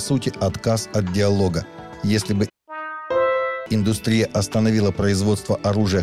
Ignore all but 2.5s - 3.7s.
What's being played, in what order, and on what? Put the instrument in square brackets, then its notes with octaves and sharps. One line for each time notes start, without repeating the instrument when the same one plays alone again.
[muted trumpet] D#4
[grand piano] C5 [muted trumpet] E5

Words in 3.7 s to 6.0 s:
индустрия остановила производство оружия